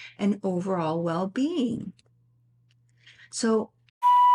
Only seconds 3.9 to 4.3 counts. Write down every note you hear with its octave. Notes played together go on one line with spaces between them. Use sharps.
B5